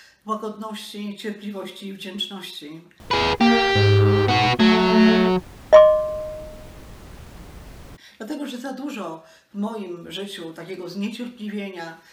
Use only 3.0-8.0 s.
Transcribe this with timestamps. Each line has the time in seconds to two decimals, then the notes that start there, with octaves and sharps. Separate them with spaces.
3.11 G#4 B4
3.41 A#3 G4
3.75 G#2
4.28 B3 F#4
4.60 F#3 A3
5.73 D#5 C6 D6